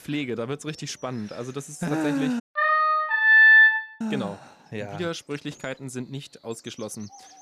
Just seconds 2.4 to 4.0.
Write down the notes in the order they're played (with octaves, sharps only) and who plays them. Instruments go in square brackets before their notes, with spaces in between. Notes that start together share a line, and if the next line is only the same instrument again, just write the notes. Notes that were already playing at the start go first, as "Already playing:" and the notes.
[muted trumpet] D#5
A5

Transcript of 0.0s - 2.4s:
Pflege. Da wird es richtig spannend. Also das ist tatsächlich,